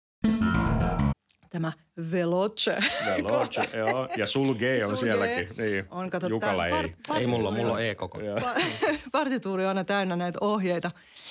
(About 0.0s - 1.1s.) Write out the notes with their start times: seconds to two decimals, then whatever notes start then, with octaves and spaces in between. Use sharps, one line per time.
0.24 A3
0.41 F2
0.54 A1
0.66 D1
0.80 E1
0.99 C#2